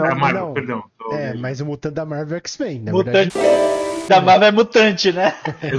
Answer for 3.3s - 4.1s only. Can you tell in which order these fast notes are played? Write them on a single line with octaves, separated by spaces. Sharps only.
G4 E5 D#4 D5 E4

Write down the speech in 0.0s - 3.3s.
Da Marvel, não. perdão. É, mas o mutante da Marvel é X-Men, Mutante verdade.